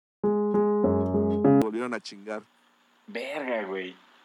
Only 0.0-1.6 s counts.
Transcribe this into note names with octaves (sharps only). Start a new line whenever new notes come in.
G#3
G#3
F#2
G#3
C#3